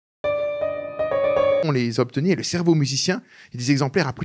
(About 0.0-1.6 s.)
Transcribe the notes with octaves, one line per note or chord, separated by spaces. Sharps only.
D5
D#5
D#5
C#5
D5
C#5